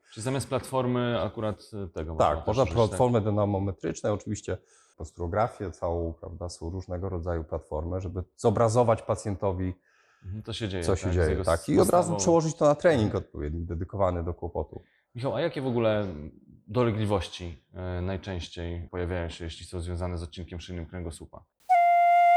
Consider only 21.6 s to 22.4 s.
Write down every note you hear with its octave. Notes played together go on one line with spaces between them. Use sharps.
F#5
F5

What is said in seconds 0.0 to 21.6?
Czy zamiast platformy akurat e, tego? Tak, można użyć, tak? platformy dynamometryczne, oczywiście posturografie całą, prawda, są różnego rodzaju platformy, żeby zobrazować pacjentowi, Mhm, To się dzieje. co się tak, dzieje, tak, i od razu przełożyć to na trening odpowiedni, dedykowany do kłopotu. Michał, a jakie w ogóle dolegliwości e, najczęściej pojawiają się, jeśli są związane z odcinkiem szyjnym kręgosłupa?